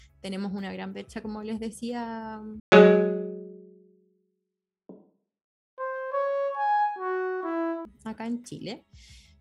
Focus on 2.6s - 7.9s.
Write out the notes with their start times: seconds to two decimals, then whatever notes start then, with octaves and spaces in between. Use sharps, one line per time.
2.72 F#3 G#3
5.79 C5
6.12 C#5
6.57 G#5
6.98 F#4
7.43 E4